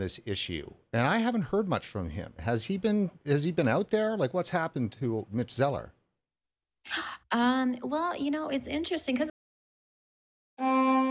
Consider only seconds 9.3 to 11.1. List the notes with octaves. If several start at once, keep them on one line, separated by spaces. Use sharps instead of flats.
C4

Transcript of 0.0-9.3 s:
this issue, and I haven't heard much from him. Has he been has he been out there? Like what's happened to Mitch Zeller? Um, well, you know, it's interesting because